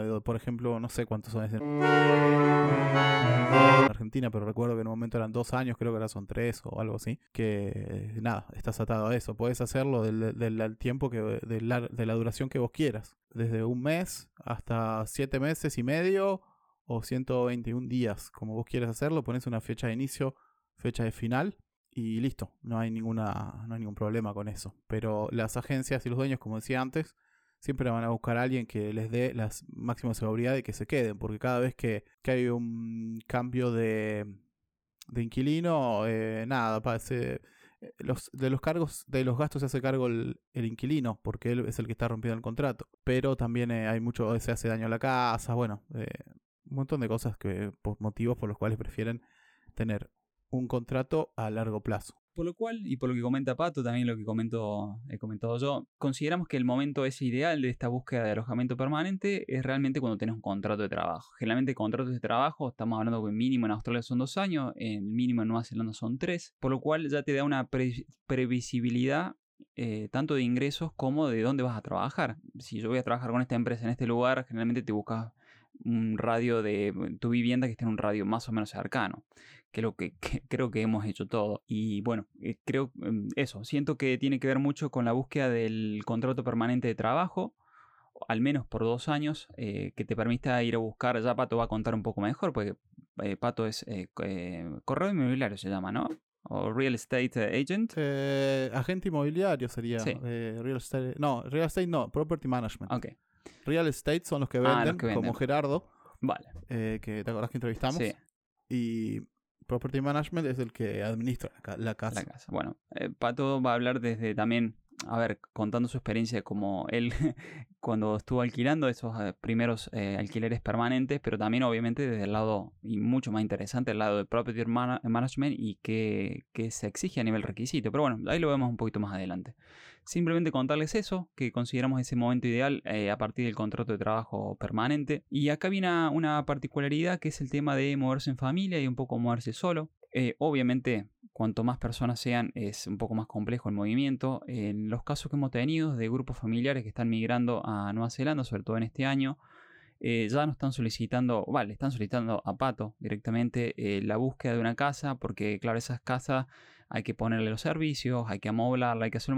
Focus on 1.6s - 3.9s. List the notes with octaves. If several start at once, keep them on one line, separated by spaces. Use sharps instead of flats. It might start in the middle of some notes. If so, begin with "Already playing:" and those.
Already playing: D3
F#4 A#4
D4
F#4 A4
C#3 E4
A4 C#5 F#5
B2 E4
C#3 G4 C5 F5